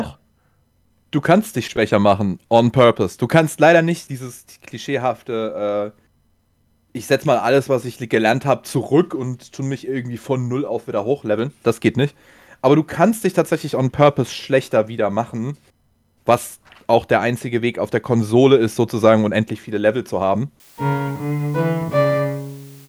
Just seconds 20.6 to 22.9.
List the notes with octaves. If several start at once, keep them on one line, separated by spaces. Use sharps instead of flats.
C#3 A#4
D3
E3 B4
C#3 D5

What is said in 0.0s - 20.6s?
Doch du kannst dich schwächer machen, on purpose. Du kannst leider nicht dieses klischeehafte, äh, ich setz mal alles, was ich gelernt habe, zurück und tun mich irgendwie von null auf wieder hochleveln. Das geht nicht. Aber du kannst dich tatsächlich on purpose schlechter wieder machen, was auch der einzige Weg auf der Konsole ist, sozusagen unendlich viele Level zu haben.